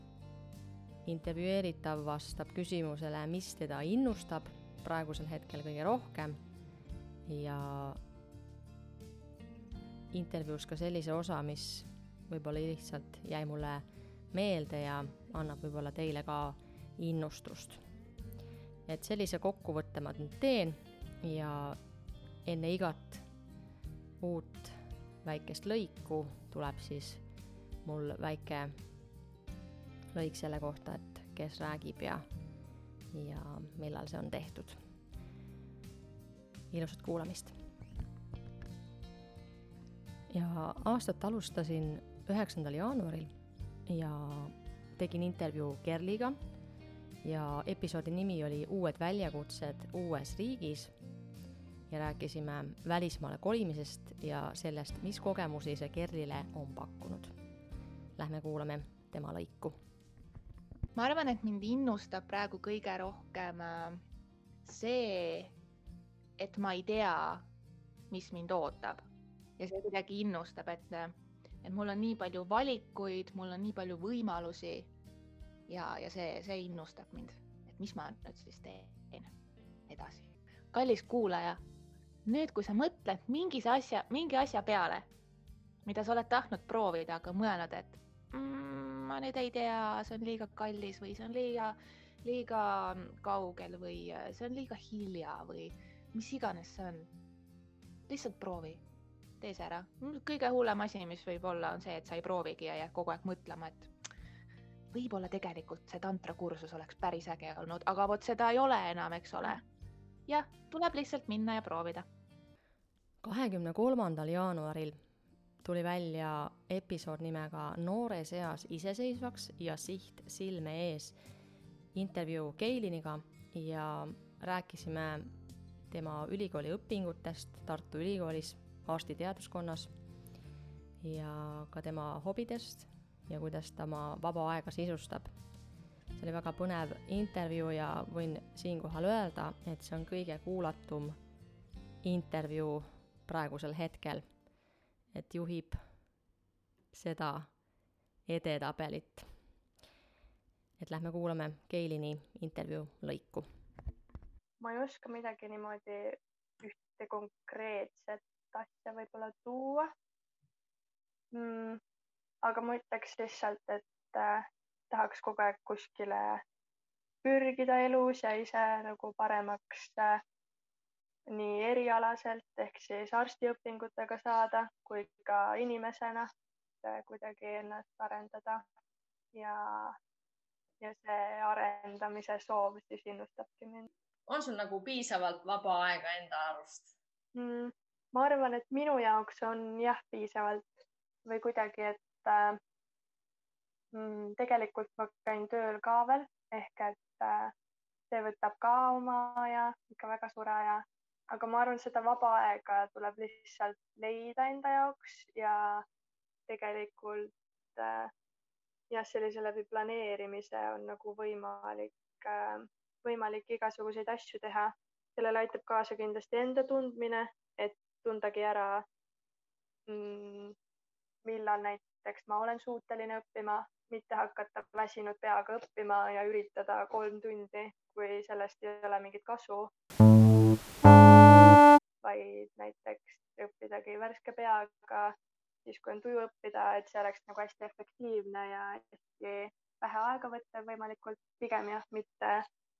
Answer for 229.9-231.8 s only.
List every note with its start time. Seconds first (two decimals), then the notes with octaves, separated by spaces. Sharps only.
230.00 A2
230.85 G#2 D4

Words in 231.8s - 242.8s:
vaid näiteks õppidagi värske peaga, siis kui on tuju õppida, et see oleks nagu hästi efektiivne ja hästi vähe aega võtta võimalikult, pigem jah, mitte